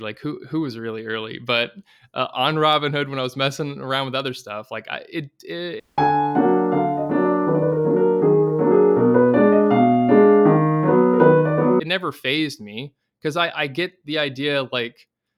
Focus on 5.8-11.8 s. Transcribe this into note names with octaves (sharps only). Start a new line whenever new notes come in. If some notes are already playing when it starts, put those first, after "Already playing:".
D3 G#5
F#3 A#3 D4 F#5
D3 F5
D#5
F#3 A#3 D4
D5
D#3 B4
D5
B4
A#4
F#3 A#3 D4
A#4
D#3 G#4
A#4
F#3 A#3 D4
G#4
B2 A#4
B4
G#3 D4 D5
D#5
B2 F5
G#3 D4
D#3
F#3 B3
A#4
D#3 B4
D5
F#3 B3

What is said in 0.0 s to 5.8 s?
Like who who was really early, but uh, on Robinhood when I was messing around with other stuff, like I, it, it